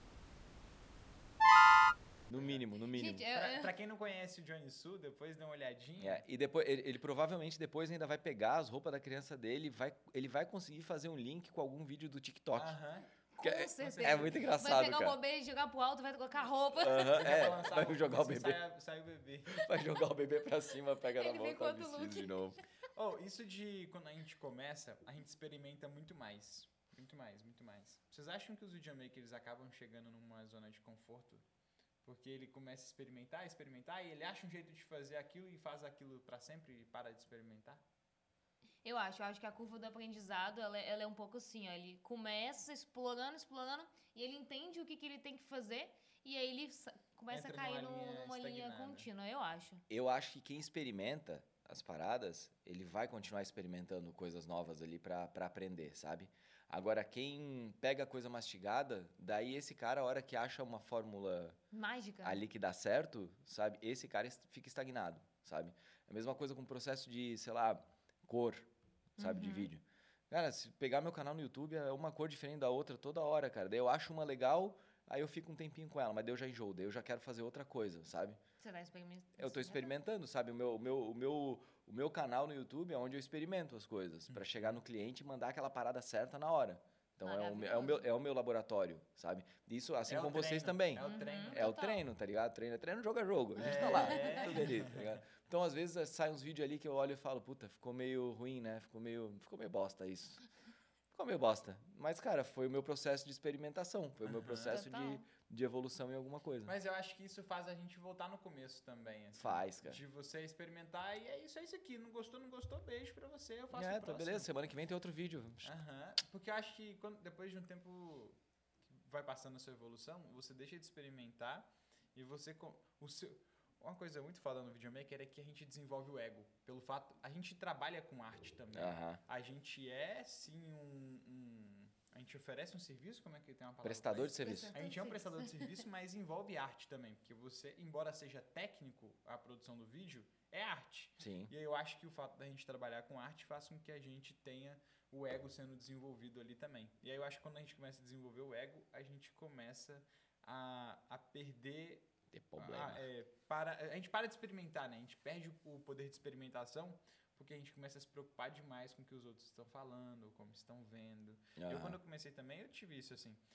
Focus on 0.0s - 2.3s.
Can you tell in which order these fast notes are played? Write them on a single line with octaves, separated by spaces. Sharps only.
A5 C6 B5 D#6 F6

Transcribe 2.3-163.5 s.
No já. mínimo, no mínimo. Gente, é- Pra, pra quem não conhece o Johnny Sul, depois dá uma olhadinha. É, e depois ele, ele provavelmente depois ainda vai pegar as roupas da criança dele, vai, ele vai conseguir fazer um link com algum vídeo do TikTok. Aham. Com é, certeza. é muito engraçado, Vai pegar cara. o bebê, jogar pro alto, vai colocar a roupa. A é, vai jogar o bebê, Sai, sai o bebê. vai jogar o bebê pra cima, pega na mão, tá vestido look. de novo. Oh, isso de quando a gente começa, a gente experimenta muito mais. Muito mais, muito mais. Vocês acham que os videomakers acabam chegando numa zona de conforto? Porque ele começa a experimentar, experimentar, e ele acha um jeito de fazer aquilo e faz aquilo pra sempre e para de experimentar? Eu acho, eu acho que a curva do aprendizado, ela, é- ela é um pouco assim, ó, ele começa explorando, explorando, e ele entende o que, que ele tem que fazer, e aí ele começa Entra a cair numa num- linha numa linha contínua, eu acho. Eu acho que quem experimenta as paradas, ele vai continuar experimentando coisas novas ali pra aprender, sabe? Agora, quem pega a coisa mastigada, daí esse cara, a hora que acha uma fórmula Mágica. ali que dá certo, sabe? Esse cara fica estagnado, sabe? É a mesma coisa com o processo de, sei lá, cor, sabe, de Uhum. vídeo. Cara, se pegar meu canal no YouTube, é uma cor diferente da outra toda hora, cara. Daí eu acho uma legal, aí eu fico um tempinho com ela, mas daí eu já enjoo, daí eu já quero fazer outra coisa, sabe? Você tá experimentando. Eu tô experimentando, sabe? O meu, o meu, o meu, o meu canal no YouTube é onde eu experimento as coisas, pra chegar no cliente e mandar aquela parada certa na hora. Então é o, meu- é, o meu, é o meu laboratório, sabe? Isso, assim É como vocês também. É o treino. É o treino, tá ligado? Treino é treino, jogo é jogo. A gente tá lá, É. tudo ali, tá ligado? Então, às vezes, sai uns vídeos ali que eu olho e falo, puta, ficou meio ruim, né? Ficou meio, ficou meio bosta isso. Ficou meio bosta. Mas, cara, foi o meu processo de experimentação. Foi o meu processo de, de evolução em alguma coisa. Mas eu acho que isso faz a gente voltar no começo também. assim. Faz, cara. De você experimentar e é isso, é isso aqui. Não gostou, não gostou, beijo pra você, eu faço É, o tá próximo. beleza. Semana que vem tem outro vídeo. Aham. Porque eu acho que quando, depois de um tempo que vai passando a sua evolução, você deixa de experimentar e você. com- O seu, uma coisa muito foda no videomaker é que a gente desenvolve o ego. Pelo fato. A gente trabalha com arte também. Aham. A gente é sim um. um- a gente oferece um serviço, como é que tem uma palavra? Prestador de serviço. A gente é um prestador de serviço, mas envolve arte também, porque você, embora seja técnico a produção do vídeo, é arte. Sim. E aí eu acho que o fato da gente trabalhar com arte faz com que a gente tenha o ego sendo desenvolvido ali também. E aí eu acho que quando a gente começa a desenvolver o ego, a gente começa a, a perder Ter problema. ah, é, para, a gente para de experimentar, né? A gente perde o, poder de experimentação porque a gente começa a se preocupar demais com o que os outros estão falando, como estão vendo. Eu, Aham. quando eu comecei também, eu tive isso, assim.